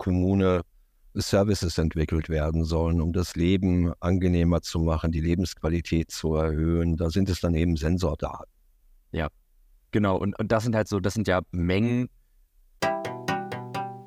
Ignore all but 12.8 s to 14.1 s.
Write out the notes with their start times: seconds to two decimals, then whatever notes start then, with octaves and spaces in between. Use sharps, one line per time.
12.82 G3 E4
13.05 B2
13.28 G3 F#4
13.52 B2
13.74 G3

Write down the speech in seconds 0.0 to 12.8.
Kommune Services entwickelt werden sollen, um das Leben angenehmer zu machen, die Lebensqualität zu erhöhen. Da sind es dann eben Sensordaten. Ja, genau. Und, und das sind halt so, das sind ja Mengen